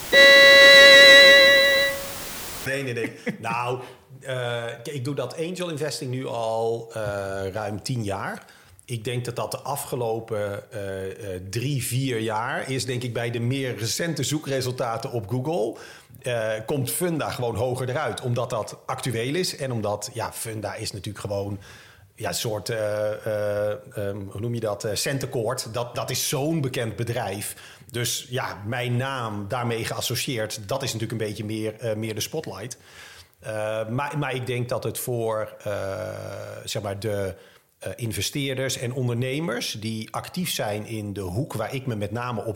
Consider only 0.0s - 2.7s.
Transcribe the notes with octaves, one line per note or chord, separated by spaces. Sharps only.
C#5 B6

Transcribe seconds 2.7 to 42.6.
nee, nee, nee. nou, uh, ik doe dat angel investing nu al uh, ruim tien jaar. Ik denk dat dat de afgelopen uh, drie, vier jaar is, denk ik, bij de meer recente zoekresultaten op Google. komt Funda gewoon hoger eruit, omdat dat actueel is en omdat ja, Funda is natuurlijk gewoon ja, soort, uh, uh, um, hoe noem je dat, uh. Dat, dat is zo'n bekend bedrijf. Dus ja, mijn naam daarmee geassocieerd, dat is natuurlijk een beetje meer, meer de spotlight. maar, maar ik denk dat het voor zeg maar de investeerders en ondernemers die actief zijn in de hoek waar ik me met name op